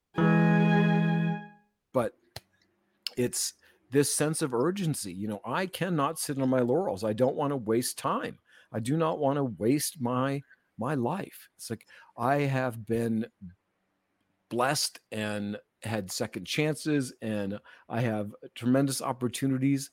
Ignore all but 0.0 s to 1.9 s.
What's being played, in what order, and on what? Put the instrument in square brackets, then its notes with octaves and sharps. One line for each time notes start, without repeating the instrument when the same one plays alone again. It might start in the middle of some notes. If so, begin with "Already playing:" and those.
[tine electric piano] E3 [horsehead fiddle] G#3 G#5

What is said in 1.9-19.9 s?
but it's this sense of urgency. You know, I cannot sit on my laurels. I don't want to waste time. I do not want to waste my my life. It's like I have been blessed and had second chances and I have tremendous opportunities.